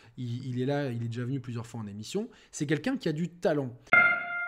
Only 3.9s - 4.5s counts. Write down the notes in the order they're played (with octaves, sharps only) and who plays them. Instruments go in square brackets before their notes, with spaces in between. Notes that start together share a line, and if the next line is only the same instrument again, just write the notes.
[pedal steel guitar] F5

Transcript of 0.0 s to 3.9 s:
Il, est là, il est déjà venu plusieurs fois en émission. C'est quelqu'un qui a du talent.